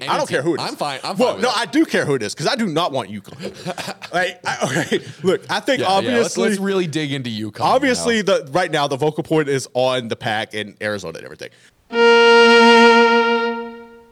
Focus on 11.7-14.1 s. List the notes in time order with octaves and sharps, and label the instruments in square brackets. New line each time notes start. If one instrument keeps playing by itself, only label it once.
[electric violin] A#3 A#4